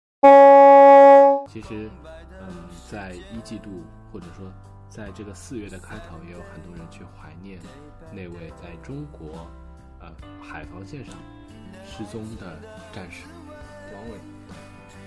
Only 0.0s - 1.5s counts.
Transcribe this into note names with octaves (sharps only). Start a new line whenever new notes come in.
C#4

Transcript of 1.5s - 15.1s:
其实，嗯，在一季度或者说。在这个四月的开头，也有很多人去怀念那位在中国，呃，海防线上失踪的战士王伟。